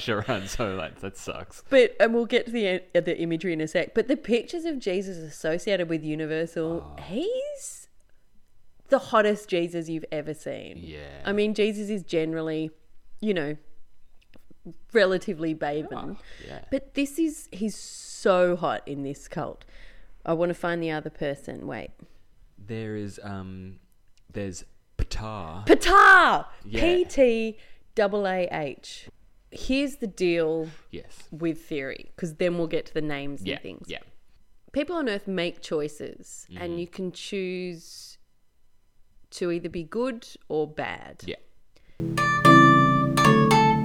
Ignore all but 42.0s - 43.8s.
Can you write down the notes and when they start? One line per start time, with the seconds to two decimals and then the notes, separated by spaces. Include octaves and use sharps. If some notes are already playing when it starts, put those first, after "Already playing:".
Already playing: C3 E3 G#3
42.17 D5
42.44 C#3 E3 G3 C4 E4 D5
43.17 D5
43.25 D3 F#3 A3 C#5
43.51 A4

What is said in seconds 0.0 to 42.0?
Sheran, so like that sucks. But and we'll get to the uh, the imagery in a sec. But the pictures of Jesus associated with Universal, Oh. he's the hottest Jesus you've ever seen. Yeah. I mean, Jesus is generally, you know, relatively bathing. yeah. But this is he's so hot in this cult. I want to find the other person. Wait. There is um there's Ptaah. Patar! Yeah. P T double A H. Here's the deal yes. with theory, because then we'll get to the names Yeah. and things. Yeah. people on Earth make choices, and you can choose to either be good or bad. Yeah.